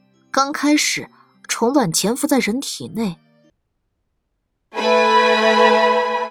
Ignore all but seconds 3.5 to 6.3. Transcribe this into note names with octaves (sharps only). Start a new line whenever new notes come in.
A3 B4 G#5 B5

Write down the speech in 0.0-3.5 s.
刚开始虫卵潜伏在人体内，